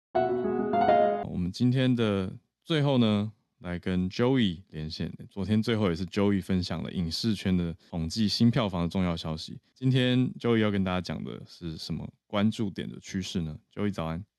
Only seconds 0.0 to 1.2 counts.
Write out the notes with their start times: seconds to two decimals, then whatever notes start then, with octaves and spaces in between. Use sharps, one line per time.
0.15 B2 E5 F#5
0.29 B2
0.44 G#3
0.58 G#3
0.73 G#2 F5
0.81 F#5
0.87 G#3 D#5 F5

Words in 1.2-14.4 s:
我们今天的最后呢，来跟 Joey 连线。昨天最后也是 Joey 分享了影视圈的统计新票房的重要消息。今天 Joey 要跟大家讲的是什么关注点的趋势呢？Joey 早安。